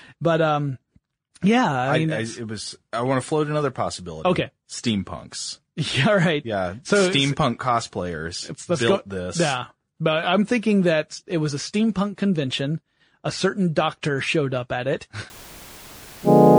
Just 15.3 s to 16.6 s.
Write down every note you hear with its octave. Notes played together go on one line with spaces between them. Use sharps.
D3 F3 G#3 B3